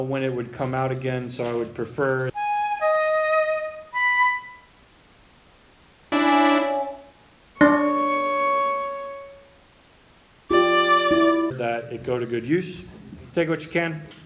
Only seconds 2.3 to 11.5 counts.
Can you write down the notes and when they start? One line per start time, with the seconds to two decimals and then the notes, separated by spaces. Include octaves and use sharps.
2.35 G#5
2.81 D#5
3.94 B5
6.12 C#4 D4 E4 E5 G#5
7.61 D4 C#5 C#6
10.51 F4 G4 D5
11.11 E4